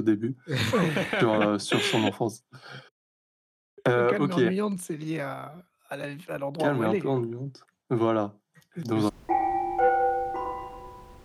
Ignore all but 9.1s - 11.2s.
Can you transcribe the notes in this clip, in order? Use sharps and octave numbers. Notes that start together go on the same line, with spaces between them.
F4 G5 G#5
B4 C5 G5
F#4 B5